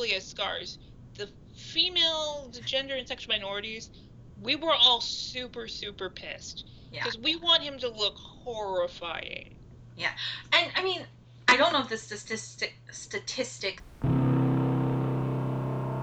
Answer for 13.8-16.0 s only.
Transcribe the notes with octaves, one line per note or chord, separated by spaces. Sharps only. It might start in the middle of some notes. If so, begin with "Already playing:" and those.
C3 E3